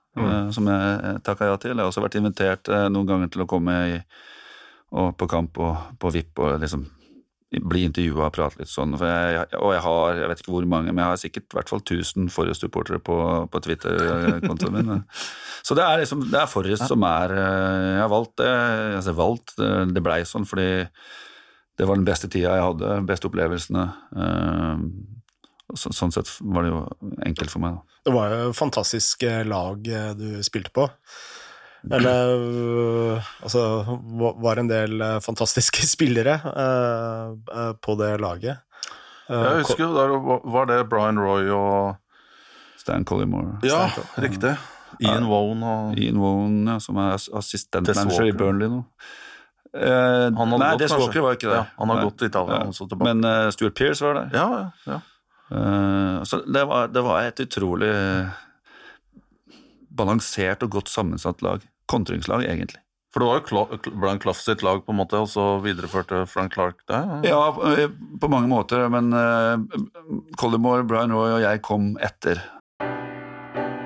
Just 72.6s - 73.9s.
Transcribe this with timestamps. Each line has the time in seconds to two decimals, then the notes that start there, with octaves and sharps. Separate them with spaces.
72.80 C2 B2 B3 D4 G4
73.54 C2 B2 B3 D4 G4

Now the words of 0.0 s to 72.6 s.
mm. som jeg takka ja til. Jeg har også vært invitert eh, noen ganger til å komme i, på kamp og på VIP og liksom bli intervjua og prate litt sånn. Jeg, og jeg har, jeg vet ikke hvor mange, men jeg har sikkert i hvert fall 1000 Forrest-supportere på, på Twitter-kontoen min. Så det er liksom, det er Forrest som er eh, Jeg har valgt det. Altså valgt, det, det blei sånn fordi det var den beste tida jeg hadde, beste opplevelsene. eh, så, sånn sett var det jo enkelt for meg. Da. Det var jo et fantastisk eh, lag eh, du spilte på. Eller øh, Altså, var en del eh, fantastiske spillere eh, eh, på det laget. Eh, Jeg husker jo, der var det Brian Roy og Stan Collymore. Ja, riktig. Ian Wone og Ian Wone, ja, som er ass- assistentmanager i Burnley nå. Eh, Han hadde nei, gått, Des? Walker var ikke det. Ja, han har gått til Italia, Ja. Men uh, Stuart Pearce var der. Ja, ja, ja. Eh, så det var, det var et utrolig balansert og godt sammensatt lag. Kontringslag, egentlig. For det var jo Brian Clough sitt lag, på en måte, og så videreførte Frank Clark det. Ja, eh, på mange måter, men uh, Collymore, Brian Roy og jeg kom etter